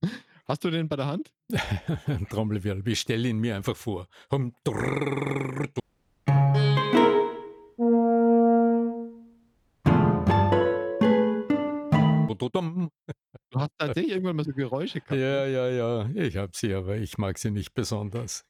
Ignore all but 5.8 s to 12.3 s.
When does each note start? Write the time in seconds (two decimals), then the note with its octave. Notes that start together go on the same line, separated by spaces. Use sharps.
6.28 C#3
6.54 G#3
6.77 C5
6.93 B3 E4 A#4
7.81 A#3
9.86 E2 B2 D3 F3 G#3 A3
10.27 G2 F3 G#4 A5
10.52 F4 A4 B4 C#5
11.01 A3 G#4 B4
11.50 D4
11.92 D#3 A3 E5 B5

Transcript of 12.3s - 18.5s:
hast tatsächlich irgendwann mal so Geräusche gehabt. Ja, ne? ja, ja, ich habe sie, aber ich mag sie nicht besonders.